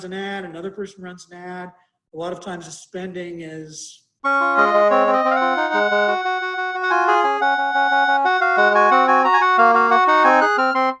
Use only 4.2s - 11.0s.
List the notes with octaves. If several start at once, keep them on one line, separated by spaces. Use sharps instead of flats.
C#4 C#6
F4
G#3 D#5
G#3
C4 C#5
C4
D#5
C4
F5
F#5
F4
D#4
G#3
G#3
F#4
F#4
F#4
F#4
F#4
F#5
F4 G#5
G#4 G#5
C#4 G#5
C#4 F#5
C#4
C#4
C#4
C#4
F#4 F#5
F#4 F5
G#3 F#5
F#4 G#5
C4 F#5
F#4 G#5
F#4 A#5
G#5
F#4 F#5
A#3 F5
F#4 F5
F#4 F#5
D#4 F#5
C4 G#5
G#4 F#6
C4 F6
C4 C6